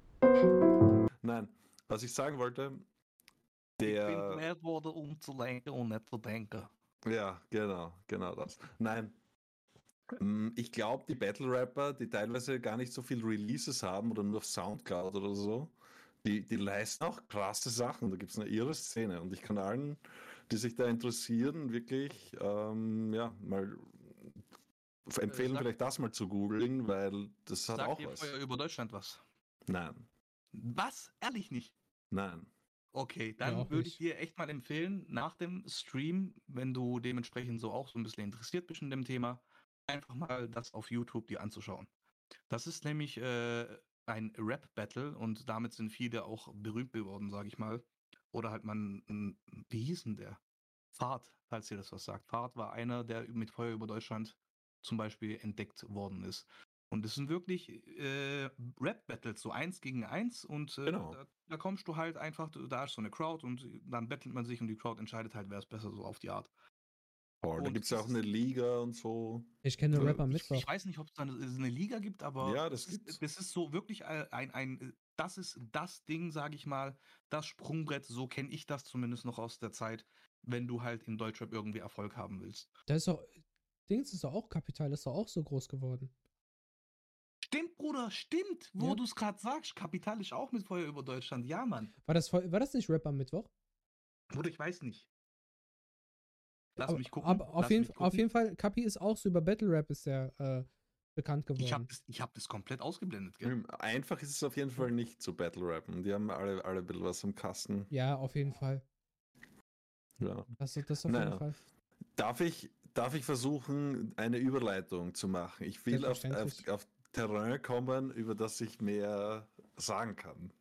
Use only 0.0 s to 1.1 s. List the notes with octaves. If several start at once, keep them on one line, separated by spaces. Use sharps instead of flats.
B3 C5
F#3
E4
A2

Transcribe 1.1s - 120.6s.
Nein, was ich sagen wollte, ich bin der, gelehrt worden, um zu lenken und nicht zu denken. ja, genau, genau das. Nein, Mm, ich glaube, die Battle Rapper, die teilweise gar nicht so viel Releases haben oder nur auf Soundcloud oder so, die, die leisten auch krasse Sachen. Da gibt es eine irre Szene und ich kann allen, die sich da interessieren, wirklich, ähm, ja, mal empfehlen, sag- vielleicht das mal zu googeln, weil das hat Sagt auch was. vorher über Deutschland was? Nein, Was? Ehrlich nicht? nein. Okay, Ja, dann würde nicht. ich dir echt mal empfehlen, nach dem Stream, wenn du dementsprechend so auch so ein bisschen interessiert bist in dem Thema, einfach mal das auf YouTube dir anzuschauen. Das ist nämlich äh, ein Rap-Battle und damit sind viele auch berühmt geworden, sage ich mal. Oder halt man, wie hieß denn der? Fahrt, falls ihr das was sagt. Fahrt war einer, der mit Feuer über Deutschland zum Beispiel entdeckt worden ist. Und es sind wirklich äh, Rap-Battles, so eins gegen eins. Und äh, Genau. da, da kommst du halt einfach, da ist so eine Crowd und dann battelt man sich und die Crowd entscheidet halt, wer ist besser, so auf die Art. Voll. Da gibt es ja auch eine Liga und so. Ich kenne Äh, Rapper Ich, Mittwoch. ich weiß nicht, ob es da eine, eine Liga gibt, aber Ja, das es gibt's. ist, das ist so wirklich ein, ein, ein das ist das Ding, sage ich mal, das Sprungbrett, so kenne ich das zumindest noch aus der Zeit, wenn du halt im Deutschrap irgendwie Erfolg haben willst. Das ist doch, Dings ist doch auch Kapital, ist doch auch so groß geworden. Stimmt, Bruder, stimmt, wo Ja. du es gerade sagst. Kapital ist auch mit Feuer über Deutschland. Ja, Mann. War das, war das nicht Rapper Mittwoch? Bruder, ich weiß nicht. Lass aber, mich gucken. Aber auf, lass jeden, mich auf gucken. jeden Fall, Kapi ist auch so über Battle Rap ist der äh, bekannt geworden. Ich habe das, ich hab das komplett ausgeblendet, gell? Hm, Einfach ist es auf jeden Fall nicht zu Battle Rappen. Die haben alle, alle ein bisschen was am Kasten. ja, auf jeden Fall. Ja. Das, das auf Naja. jeden Fall. Darf ich, darf ich versuchen, eine Überleitung zu machen? Ich will auf, auf, auf Terrain kommen, über das ich mehr sagen kann.